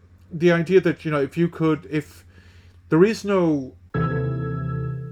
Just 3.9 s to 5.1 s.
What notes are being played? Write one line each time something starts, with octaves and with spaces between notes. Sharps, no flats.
D#2 C3 E3 A4 E6 G#6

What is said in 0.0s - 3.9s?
the idea that you know, if you could, if there is no